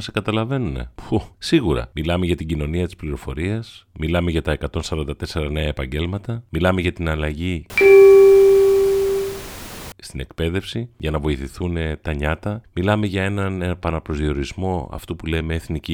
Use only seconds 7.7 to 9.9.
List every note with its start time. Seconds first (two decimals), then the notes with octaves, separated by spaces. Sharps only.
7.78 G4 D7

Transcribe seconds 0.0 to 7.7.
σε καταλαβαίνουν. Που, σίγουρα. Μιλάμε για την κοινωνία της πληροφορίας, μιλάμε για τα 144 νέα επαγγέλματα, μιλάμε για την αλλαγή